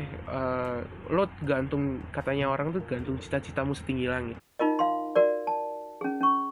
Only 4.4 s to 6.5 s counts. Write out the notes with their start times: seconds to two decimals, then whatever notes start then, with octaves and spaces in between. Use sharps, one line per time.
4.59 D#4 F4 A#4 D#5
4.79 F5 C6
5.16 F#4 A#4 D5
5.47 A5
6.01 C#4 G#4
6.21 C#4 C#6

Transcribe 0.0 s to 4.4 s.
eh, lo gantung katanya orang tuh gantung cita-citamu setinggi langit.